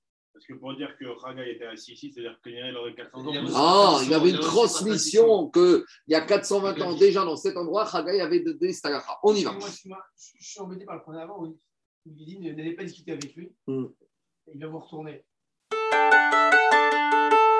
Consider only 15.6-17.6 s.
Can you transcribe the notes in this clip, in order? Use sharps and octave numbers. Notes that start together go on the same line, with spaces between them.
A4
D4 G5
D4 F#5
A4 E5
A4 F#5
D4 A5
D4
A4
A4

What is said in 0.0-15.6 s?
Parce que pour dire que Raga était assis ici, c'est-à-dire qu'il aurait 400 ans. Il y a- Ah, il y avait une Il y a aussi transmission qu'il y a 420 ans, déjà dans cet endroit, Chagai avait de- des Stagacha. On y va. Moi, je je suis embêté par le point d'avant où il dit n'allez pas discuter avec lui. Mm. Il va vous retourner.